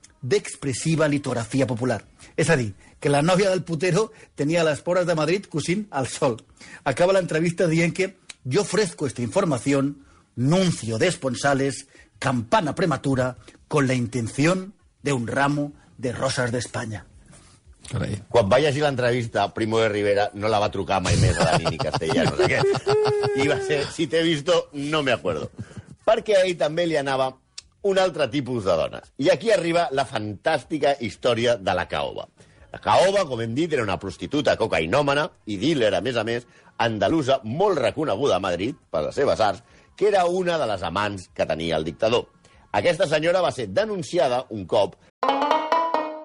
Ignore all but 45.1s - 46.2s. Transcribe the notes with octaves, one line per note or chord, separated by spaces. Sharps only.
C4
C#4
D4
D#4
E4
D#4